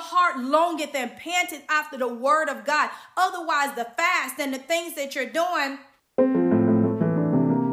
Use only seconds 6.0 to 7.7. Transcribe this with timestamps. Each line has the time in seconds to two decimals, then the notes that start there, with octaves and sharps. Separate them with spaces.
6.18 C4
6.35 F3
6.51 A2
6.68 A2
6.83 A3
7.01 E3
7.16 D4
7.33 C3
7.49 A#3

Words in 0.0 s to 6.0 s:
heart longeth and panteth after the word of God. Otherwise, the fast and the things that you're doing